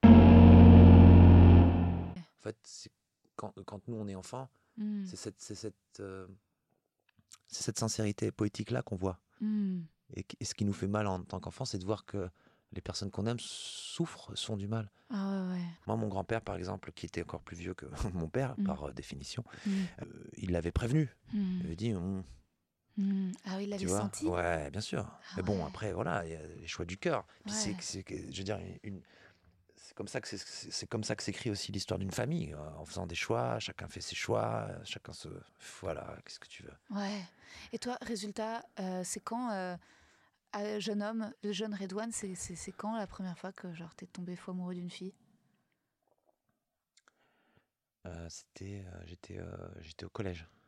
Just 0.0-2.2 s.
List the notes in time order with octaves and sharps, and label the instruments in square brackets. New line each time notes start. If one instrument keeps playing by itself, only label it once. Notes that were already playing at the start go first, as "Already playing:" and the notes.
[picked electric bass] F1 F2 A3 A#3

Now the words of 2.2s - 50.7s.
En fait, c'est quand, quand nous, on est enfant, Mm. c'est cette, c'est cette, euh, cette sincérité poétique-là qu'on voit. Mm. Et, ce qui nous fait mal en tant qu'enfant, c'est de voir que les personnes qu'on aime souffrent, sont du mal. Ah ouais, ouais. Moi, mon grand-père, par exemple, qui était encore plus vieux que mon père, Mm. par euh, définition, euh, il l'avait prévenu. Il avait dit, Hum, Mm. Ah oui, il l'avait senti ouais, bien sûr. Ah Mais bon, ouais. après, voilà, il y a les choix du cœur. Puis c'est, Ouais. c'est que- je veux dire, une, c'est comme ça que c'est, comme ça que s'écrit aussi l'histoire d'une famille, euh, en faisant des choix. Chacun fait ses choix, chacun se, voilà, qu'est-ce que tu veux. Ouais. Et toi, résultat, euh, c'est quand, euh, jeune homme, le jeune Redouane, c'est, c'est, c'est quand la première fois que genre t'es tombé fou amoureux d'une fille? Euh, c'était, j'étais, j'étais au collège.